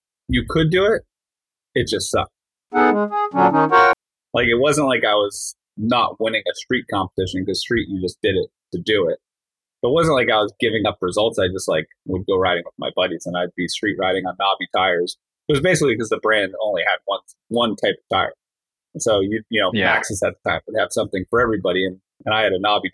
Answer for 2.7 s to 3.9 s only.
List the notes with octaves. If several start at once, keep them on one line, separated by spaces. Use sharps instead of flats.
B3 D#4 G#4 A4 F#5
G#3
G#4
A#2 D3 F#3 C#4 D4
D#3 C#4 D#4
F4 F#4 A#4 C#5 F#5 G5